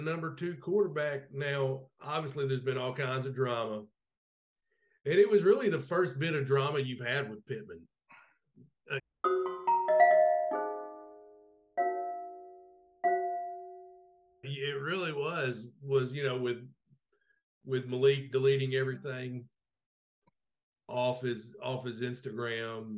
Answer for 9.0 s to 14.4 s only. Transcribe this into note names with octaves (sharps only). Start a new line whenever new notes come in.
F#4 C5 D#6
C6
A#5
D#5
F5
D#5
D#4 G#4 C5
D#4 F#4 A#4 C#5 F5
F#4 C5 F5